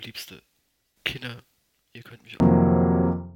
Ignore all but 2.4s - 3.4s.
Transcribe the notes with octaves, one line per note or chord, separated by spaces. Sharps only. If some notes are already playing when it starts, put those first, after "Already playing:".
Already playing: F2 C3 D#3 F#3 A#3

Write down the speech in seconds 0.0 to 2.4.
liebsten, Kinder, ihr könnt mich